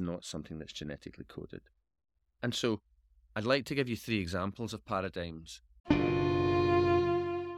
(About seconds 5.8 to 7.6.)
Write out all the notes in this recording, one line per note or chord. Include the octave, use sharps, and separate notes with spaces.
F#1 B2 D4 F4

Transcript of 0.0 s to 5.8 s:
not something that's genetically coded. And so, I'd like to give you three examples of paradigms